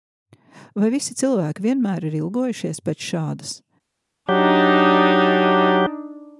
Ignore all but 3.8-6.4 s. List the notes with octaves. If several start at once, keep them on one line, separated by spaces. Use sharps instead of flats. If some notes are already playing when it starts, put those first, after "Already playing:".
F#3 D4 D#4 G4